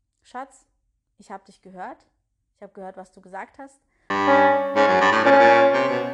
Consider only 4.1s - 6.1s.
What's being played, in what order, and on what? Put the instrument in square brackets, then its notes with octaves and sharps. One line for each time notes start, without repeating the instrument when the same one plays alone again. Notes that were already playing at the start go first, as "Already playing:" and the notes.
Already playing: [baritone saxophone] G2
[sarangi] C#4
[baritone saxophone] G#2 [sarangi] C#4
[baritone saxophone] F#2
G2
A2
[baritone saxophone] A#2 [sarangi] C#4
[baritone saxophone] A2
A#2
C3
B2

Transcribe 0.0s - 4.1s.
Schatz, ich habe dich gehört. Ich habe gehört, was du gesagt hast.